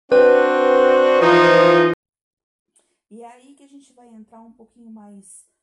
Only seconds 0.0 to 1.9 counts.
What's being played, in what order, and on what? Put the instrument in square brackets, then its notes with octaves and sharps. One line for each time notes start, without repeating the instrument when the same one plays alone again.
[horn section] C4 D4 F#4 [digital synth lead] B4
[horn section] E3 F3 D#4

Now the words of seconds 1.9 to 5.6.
E é aí que a gente vai entrar um pouquinho mais